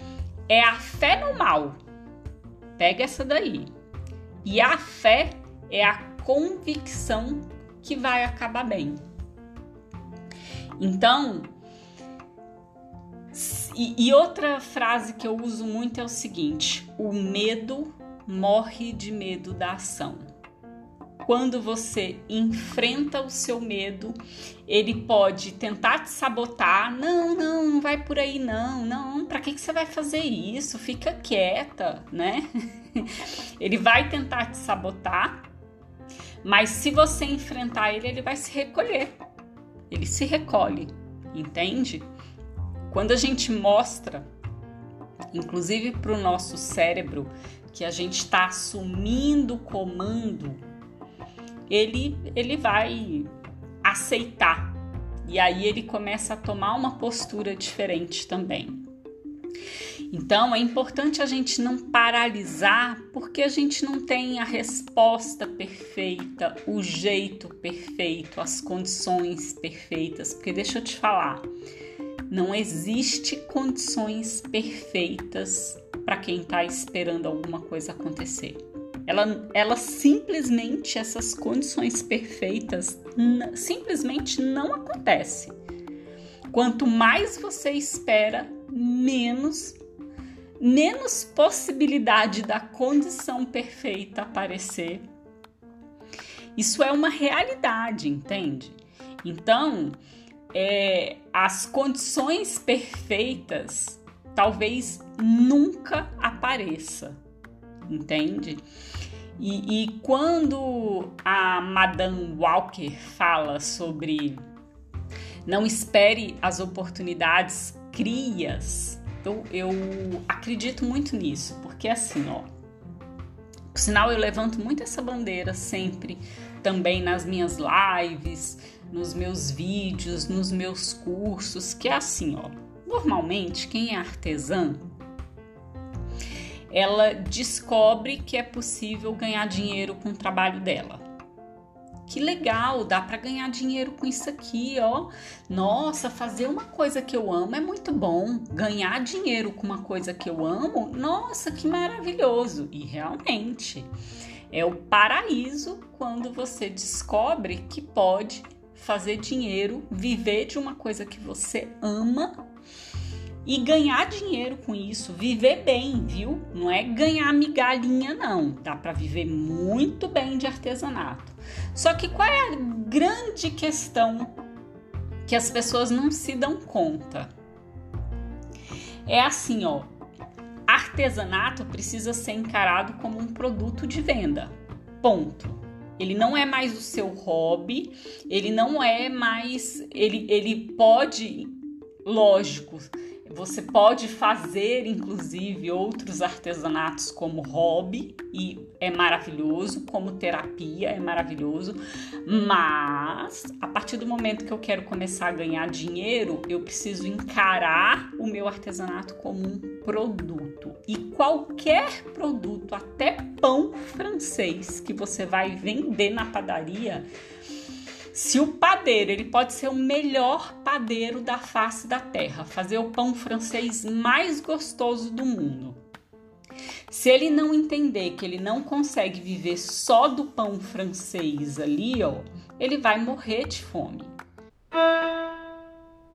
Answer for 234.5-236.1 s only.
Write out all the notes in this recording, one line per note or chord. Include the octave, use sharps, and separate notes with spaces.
E4